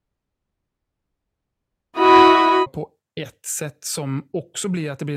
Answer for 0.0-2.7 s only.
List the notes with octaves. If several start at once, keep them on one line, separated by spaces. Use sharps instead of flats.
E4 F#4 D#5 B5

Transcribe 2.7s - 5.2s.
på ett sätt som också blir att det blir